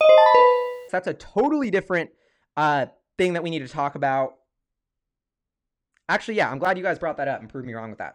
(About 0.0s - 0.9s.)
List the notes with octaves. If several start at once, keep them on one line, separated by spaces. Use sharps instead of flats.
D#5
C5
A5
B5
B4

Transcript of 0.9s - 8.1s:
That's a totally different uh, thing that we need to talk about. Actually, yeah, I'm glad you guys brought that up and proved me wrong with that